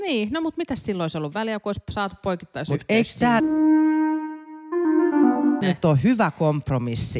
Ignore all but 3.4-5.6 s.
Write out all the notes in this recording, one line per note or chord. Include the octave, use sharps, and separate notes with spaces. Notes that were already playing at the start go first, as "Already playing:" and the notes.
Already playing: D#4
F4
D#4
F4
D4
B3
D4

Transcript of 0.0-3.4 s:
Niin, no mutta mitä silloin olisi ollut väliä, kun olisi saatu poikittaisyhteys Mutta eikö tämä